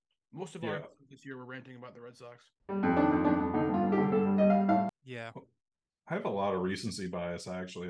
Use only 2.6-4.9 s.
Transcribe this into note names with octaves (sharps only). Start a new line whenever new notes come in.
G3
F2
D#3 D4
F2
F2 D4
F2
D3 D#4
G2
F4
G2
G4
D3
G2 A4
G3
G3 D#5
F5
G3
A2 F5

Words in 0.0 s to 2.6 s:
Most of our Yeah. episodes this year were ranting about the Red Sox.